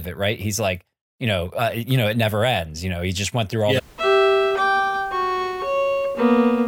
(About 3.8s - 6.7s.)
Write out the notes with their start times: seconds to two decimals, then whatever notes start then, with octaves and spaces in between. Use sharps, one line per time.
3.99 G4 E5
4.57 G5 D6
5.11 F#4 C#6
5.64 C#5
6.17 A#3 B3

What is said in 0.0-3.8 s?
of it, right? He's like, you know, uh, you know, it never ends. You know, he just went through all Yeah.